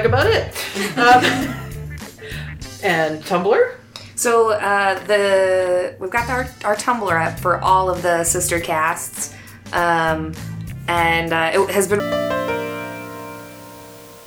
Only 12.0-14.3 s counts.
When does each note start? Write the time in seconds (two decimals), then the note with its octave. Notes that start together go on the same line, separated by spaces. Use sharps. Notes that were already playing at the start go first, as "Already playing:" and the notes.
Already playing: A2 F3 A#3 D4 D5 E5
12.12 D5
12.30 C5
12.48 A#4